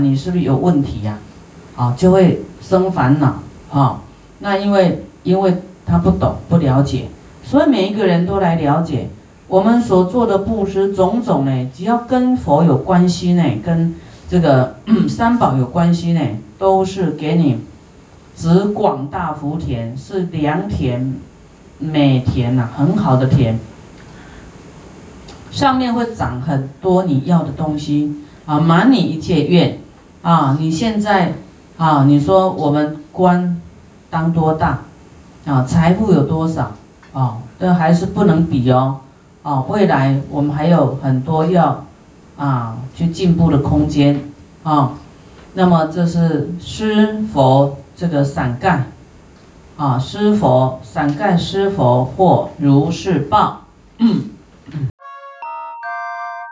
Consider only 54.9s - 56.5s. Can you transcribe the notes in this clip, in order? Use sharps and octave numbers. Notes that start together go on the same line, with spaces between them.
C#5 F5
D4 E5 A#5 D#6
F5 C6 D6 G6